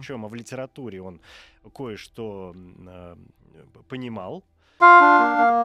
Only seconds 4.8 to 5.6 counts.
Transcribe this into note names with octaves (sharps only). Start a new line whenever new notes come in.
F4 F5
D4
A#3
A#3